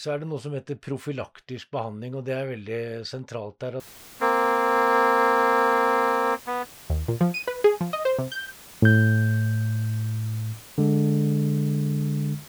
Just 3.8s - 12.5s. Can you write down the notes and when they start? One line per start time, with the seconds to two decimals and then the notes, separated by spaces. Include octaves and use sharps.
4.21 A#3 C4
6.47 B3
6.90 D#2
7.08 A#2
7.21 F3
7.34 D#7
7.47 B4
7.64 G#4
7.81 F3
7.93 D#5
8.05 C5
8.19 C3
8.32 G6
8.82 A2 G6
10.78 D3 G#3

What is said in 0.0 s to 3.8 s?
så er det noe som heter profylaktisk behandling, og det er veldig sentralt der.